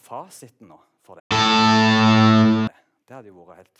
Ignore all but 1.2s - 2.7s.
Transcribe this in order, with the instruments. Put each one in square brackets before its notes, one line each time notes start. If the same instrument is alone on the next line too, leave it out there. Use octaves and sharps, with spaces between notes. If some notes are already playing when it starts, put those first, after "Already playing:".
[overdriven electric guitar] A2 A4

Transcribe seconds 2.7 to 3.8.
det. Det hadde jo vært helt